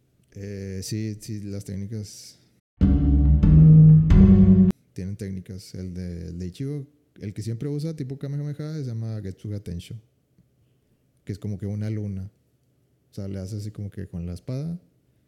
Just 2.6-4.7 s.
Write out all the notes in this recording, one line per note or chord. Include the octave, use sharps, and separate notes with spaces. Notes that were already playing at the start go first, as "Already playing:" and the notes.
C#2 D3
G1 D#3
G2 F#3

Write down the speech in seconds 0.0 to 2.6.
Eh, sí, sí, las técnicas